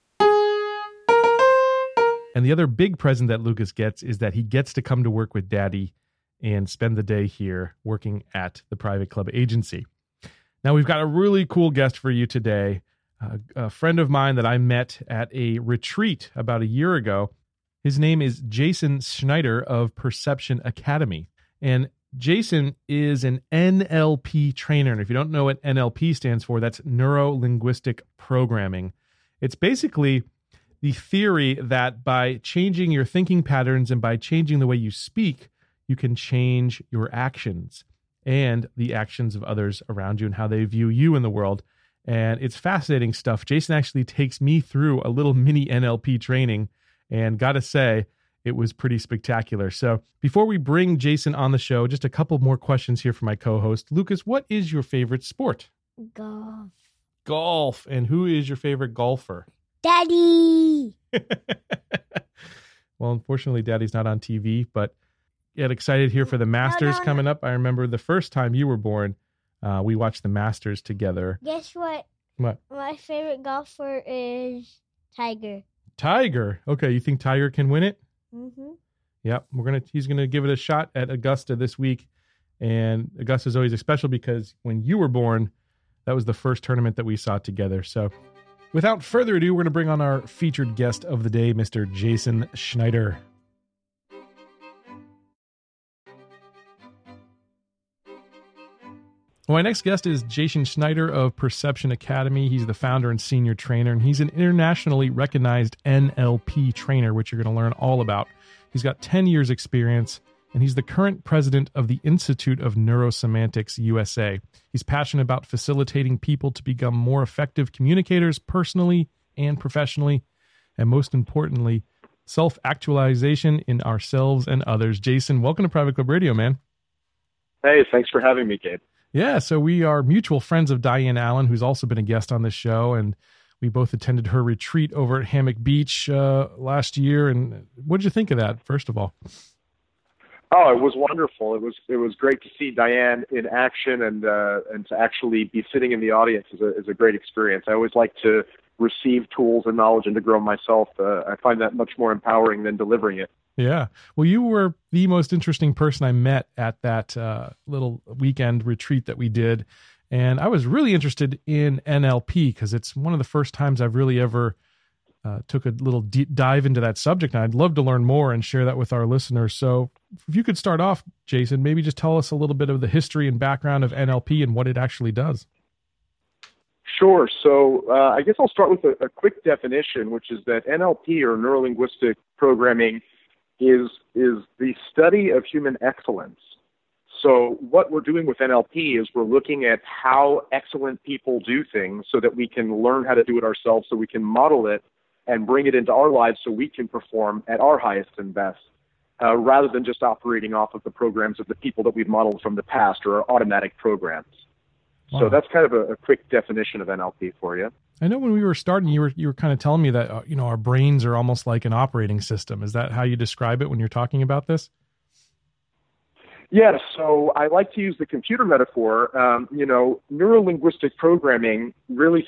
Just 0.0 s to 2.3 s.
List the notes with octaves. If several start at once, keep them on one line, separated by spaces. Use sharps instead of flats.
G#4
A#4
A#4
C5
A#4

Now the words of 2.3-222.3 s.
And the other big present that Lucas gets is that he gets to come to work with daddy and spend the day here working at the private club agency. Now, we've got a really cool guest for you today. A, friend of mine that I met at a retreat about a year ago. His name is Jason Schneider of Perception Academy. And Jason is an NLP trainer. And if you don't know what NLP stands for, that's neuro linguistic programming. It's basically the theory that by changing your thinking patterns and by changing the way you speak, you can change your actions and the actions of others around you and how they view you in the world. And it's fascinating stuff. Jason actually takes me through a little mini NLP training, and gotta say, it was pretty spectacular. So, before we bring Jason on the show, just a couple more questions here for my co host. Lucas, what is your favorite sport? Golf. Golf. And who is your favorite golfer? Daddy! well, unfortunately, Daddy's not on TV, but get excited here for the Masters no, no. coming up. I remember the first time you were born, uh, we watched the Masters together. Guess what? What? My favorite golfer is Tiger. Tiger. Okay, you think Tiger can win it? Mm-hmm. Yep, we're gonna. He's gonna give it a shot at Augusta this week, and Augusta's always a special because when you were born, that was the first tournament that we saw together. So, without further ado, we're gonna bring on our featured guest of the day, Mr. Jason Schneider. My next guest is Jason Schneider of Perception Academy. He's the founder and senior trainer, and he's an internationally recognized NLP trainer, which you're going to learn all about. He's got 10 years' experience, and he's the current president of the Institute of Neurosemantics USA. He's passionate about facilitating people to become more effective communicators personally and professionally, and most importantly, self actualization in ourselves and others. Jason, welcome to Private Club Radio, man. Hey, thanks for having me, Gabe. Yeah, so we are mutual friends of Diane Allen, who's also been a guest on this show, and we both attended her retreat over at Hammock Beach uh, last year. And what did you think of that? First of all, oh, it was wonderful. It was it was great to see Diane in action, and uh, and to actually be sitting in the audience is a is a great experience. I always like to receive tools and knowledge and to grow myself. Uh, I find that much more empowering than delivering it. Yeah. Well, you were the most interesting person I met at that uh, little weekend retreat that we did. And I was really interested in NLP because it's one of the first times I've really ever uh, took a little deep dive into that subject. And I'd love to learn more and share that with our listeners. So if you could start off, Jason, maybe just tell us a little bit of the history and background of NLP and what it actually does. Sure. So uh, I guess I'll start with a, a quick definition, which is that NLP or neuro linguistic programming is is the study of human excellence. So what we're doing with NLP is we're looking at how excellent people do things so that we can learn how to do it ourselves so we can model it and bring it into our lives so we can perform at our highest and best uh, rather than just operating off of the programs of the people that we've modeled from the past or our automatic programs. Wow. So that's kind of a, a quick definition of NLP for you. I know when we were starting, you were you were kind of telling me that uh, you know our brains are almost like an operating system. Is that how you describe it when you're talking about this? Yes. So I like to use the computer metaphor. Um, you know, neurolinguistic programming. Really